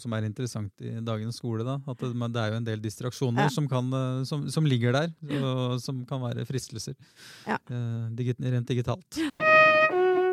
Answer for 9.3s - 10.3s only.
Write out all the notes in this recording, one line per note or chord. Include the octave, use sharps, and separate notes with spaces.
D#5
F#4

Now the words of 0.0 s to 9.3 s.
som er interessant i dagens skole. da, at Det, det er jo en del distraksjoner Ja. som, kan, eh, som, som ligger der, og som kan være fristelser. Ja. Eh, digit, rent digitalt.